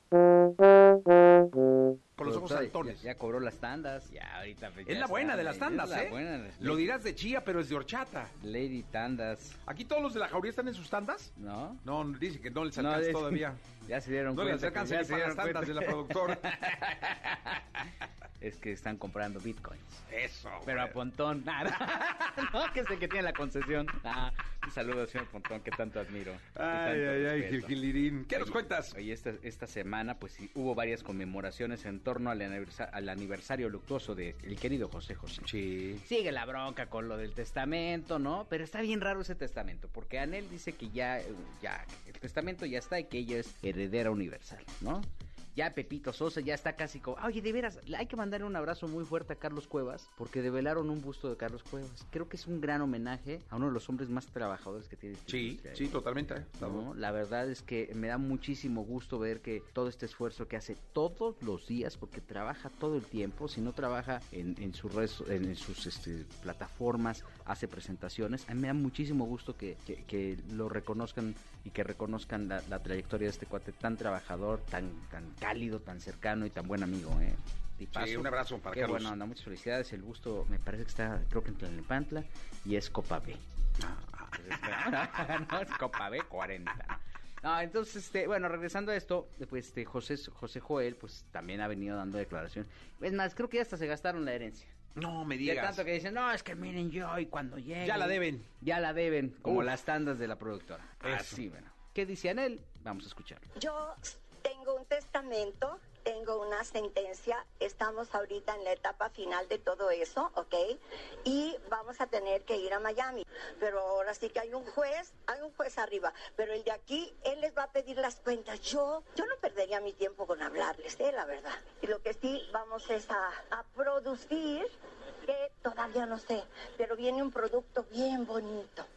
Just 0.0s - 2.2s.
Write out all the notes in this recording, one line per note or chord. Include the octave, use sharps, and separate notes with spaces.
F3
G3
F3
C3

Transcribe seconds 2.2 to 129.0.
con los ojos saltones. Ya, ya cobró las tandas. Ya ahorita. pues, Es la buena de las es tandas, la ¿eh? buena. Lo dirás de chía, pero es de horchata. Lady Tandas. ¿Aquí todos los de la jauría están en sus tandas? ¿No? No, dice que no les No, alcanza es- todavía. Ya se dieron No cuenta. les que- alcanza ni se para las tandas de la cuenta. productora. es que están comprando bitcoins. Eso. Pero a. Pontón, nada. no, que es el que tiene la concesión. Un saludo, señor Pontón, que tanto admiro. Ay, ay, ay. Gilgilirín. ¿Qué nos cuentas? Oye, esta, esta semana, pues sí, hubo varias conmemoraciones en torno al, aniversa- al aniversario luctuoso del querido José José. Sí. Sigue la bronca con lo del testamento, ¿no? Pero está bien raro ese testamento, porque Anel dice que ya, ya, el testamento ya está y que ella es heredera universal, ¿no? Ya Pepito Sosa ya está casi como, oye, de veras, hay que mandarle un abrazo muy fuerte a Carlos Cuevas, porque develaron un busto de Carlos Cuevas. Creo que es un gran homenaje a uno de los hombres más trabajadores que tiene esta Sí, industria, sí, totalmente. ¿eh? ¿no? La verdad es que me da muchísimo gusto ver que todo este esfuerzo que hace todos los días, porque trabaja todo el tiempo, si no trabaja en, en sus redes, en, en sus este, plataformas, hace presentaciones, a mí me da muchísimo gusto que, que- que lo reconozcan y que reconozcan la, la trayectoria de este cuate tan trabajador, tan, tan cálido, tan cercano y tan buen amigo, ¿eh? Tipazo. Sí, un abrazo para Qué Carlos. bueno, anda, muchas felicidades. El gusto me parece que está, creo que en Tlalnepantla y es Copa B. no, es Copa B 40. No, entonces, este, bueno, regresando a esto, pues este, José, José Joel, pues también ha venido dando declaración. Es más, creo que ya hasta se gastaron la herencia. No me De digas. tanto que dicen, no, es que miren yo y cuando llegue. Ya la deben. Ya la deben, como Uf. las tandas de la productora. Eso. Así, bueno. ¿Qué dice Anel? Vamos a escucharlo. Yo tengo un testamento, tengo una sentencia, estamos ahorita en la etapa final de todo eso, ¿ok? Y vamos a tener que ir a Miami. Pero ahora sí que hay un juez, hay un juez arriba, pero el de aquí, él les va a pedir las cuentas. Yo, yo no perdería mi tiempo con hablarles, ¿eh? La verdad. Y lo que sí vamos es a, a producir que todavía no sé, pero viene un producto bien bonito.